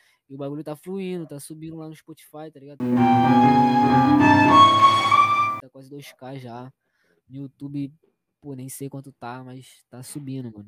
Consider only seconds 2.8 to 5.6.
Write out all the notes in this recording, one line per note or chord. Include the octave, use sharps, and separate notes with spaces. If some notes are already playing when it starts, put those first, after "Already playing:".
Already playing: B2
B2
A#2 G5
A#2
C3
B2 G#5
C#3
C#3
C3
G2
G#2 A5
G#2
A2 C#6
C#6
D6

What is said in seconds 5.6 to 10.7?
Tá quase 2k já. No YouTube, pô, nem sei quanto tá, mas tá subindo, mano.